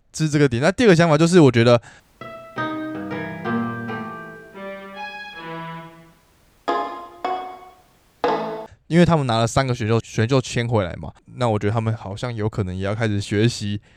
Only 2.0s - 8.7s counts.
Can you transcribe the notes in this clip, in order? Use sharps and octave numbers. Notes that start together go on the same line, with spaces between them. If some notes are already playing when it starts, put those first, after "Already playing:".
E5
C3 D#4
G2
E3 A#4
A#2 A#3 F4 G4
E3 A3 G4
G3
G#5
E3
F4 G#4
F#4
E3 A3